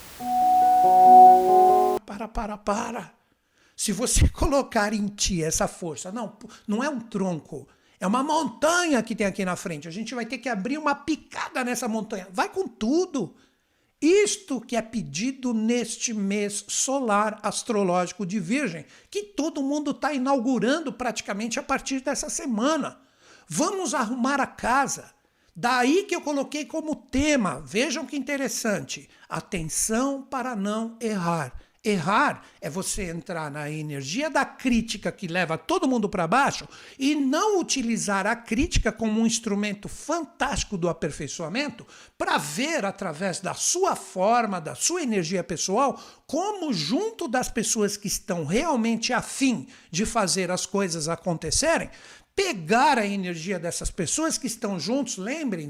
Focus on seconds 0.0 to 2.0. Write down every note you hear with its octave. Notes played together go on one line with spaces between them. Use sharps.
B3
D#4
B4
F#3
B3
F#4
G#3
G#3